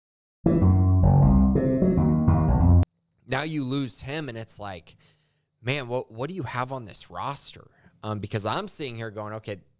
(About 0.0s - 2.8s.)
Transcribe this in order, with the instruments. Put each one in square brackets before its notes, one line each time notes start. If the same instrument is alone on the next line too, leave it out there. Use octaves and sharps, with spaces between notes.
[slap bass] E3
F#2
F#1
C2
C3
F#3
D#2
D#2
B1
F2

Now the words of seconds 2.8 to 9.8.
now you lose him and it's like man what what do you have on this roster? Um, because i'm seeing here going okay